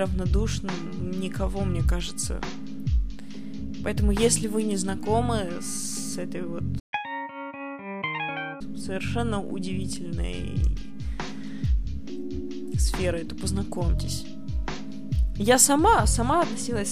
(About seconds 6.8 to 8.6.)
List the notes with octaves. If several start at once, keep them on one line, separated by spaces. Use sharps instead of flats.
G#5
C#4 A#5
C#4
C#4
G3
D#3 C6
A#5
G#5
C#4
G5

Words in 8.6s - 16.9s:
совершенно удивительной сферой, то познакомьтесь. Я сама, сама относилась